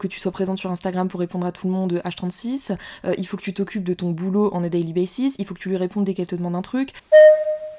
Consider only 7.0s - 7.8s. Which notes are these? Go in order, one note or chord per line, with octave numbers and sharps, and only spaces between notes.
D#5